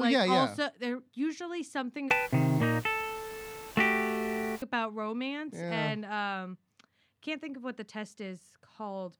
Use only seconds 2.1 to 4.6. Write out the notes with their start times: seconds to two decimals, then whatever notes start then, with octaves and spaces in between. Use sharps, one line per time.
2.11 B4 G5 A5
2.33 C3 D#3
2.60 A#2 A#3 D#4
2.85 A4
3.77 A3 F#4 G4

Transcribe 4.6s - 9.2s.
about romance, Yeah. and um, can't think of what the test is called,